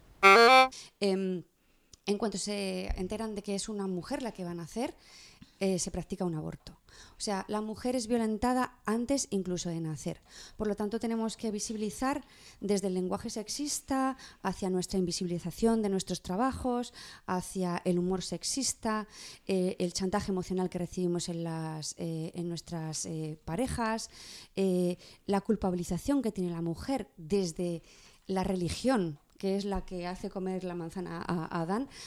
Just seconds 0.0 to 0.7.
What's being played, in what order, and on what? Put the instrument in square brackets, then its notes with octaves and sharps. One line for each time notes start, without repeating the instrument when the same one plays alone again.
[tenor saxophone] G3
A#3
C4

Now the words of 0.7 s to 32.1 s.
em, en cuanto se enteran de que es una mujer la que van a hacer, eh, se practica un aborto. O sea, la mujer es violentada antes incluso de nacer. Por lo tanto, tenemos que visibilizar desde el lenguaje sexista hacia nuestra invisibilización de nuestros trabajos, hacia el humor sexista, eh, el chantaje emocional que recibimos en, las, eh, en nuestras parejas, la culpabilización que tiene la mujer desde la religión que es la que hace comer la manzana a, Adán,